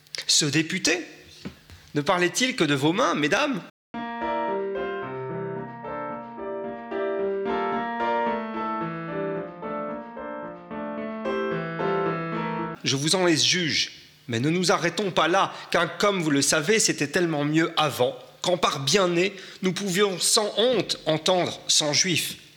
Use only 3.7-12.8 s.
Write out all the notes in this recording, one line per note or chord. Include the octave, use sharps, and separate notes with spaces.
A#3
E4 A#4 D5
G3
C4 F4 C5
C3
E3 G3
A#3
D4 A4 C5
A#3
E4 G4 D5
A#3
E4 G4 D5
G3
A#3 F4 A4
A#3
F4 A#4 D5
A3
E4 A4
E3
G3 D4
F3
A3 D4 A4
A#3
D4 A4 C5
F3
A3 D4
A3
C4 E4 G4 C5
E3
G3 C4 F4 A4
E3
A3 E4 A#4
E3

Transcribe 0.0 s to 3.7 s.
Ce député, ne parlait-il que de vos mains, mesdames?